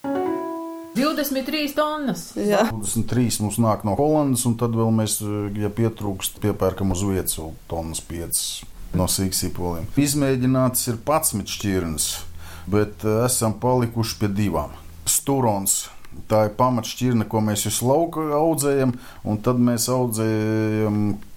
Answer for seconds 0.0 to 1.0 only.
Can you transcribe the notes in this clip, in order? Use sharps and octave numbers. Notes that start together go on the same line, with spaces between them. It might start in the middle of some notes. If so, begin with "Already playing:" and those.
C#4
F#4
E4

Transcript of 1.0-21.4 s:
23 tonnas. Jā. 23 mums nāk no Holandas, un tad vēl mēs, ja pietrūkst, piepērkam uz vietas vēl tonnas 5 no sīksīpoliem. Izmēģināts ir 11 šķirnes, bet eh, esam palikuši pie divām. Sturons. Tā ir pamatšķirne, ko mēs visu lauku audzējam, un tad mēs audzējam